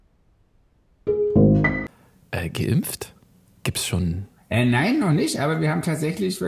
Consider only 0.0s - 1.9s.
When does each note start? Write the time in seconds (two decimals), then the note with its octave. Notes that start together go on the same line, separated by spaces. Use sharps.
1.07 G#4
1.36 G#1
1.64 B6